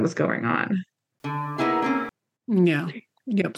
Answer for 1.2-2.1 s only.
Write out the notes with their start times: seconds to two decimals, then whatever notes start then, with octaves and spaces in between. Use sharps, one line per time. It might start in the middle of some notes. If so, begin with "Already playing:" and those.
1.24 D3
1.58 A#3 B3 D#4 E4 G#4
1.82 A#3 C4 C#4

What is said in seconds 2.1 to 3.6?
Yeah. Yep.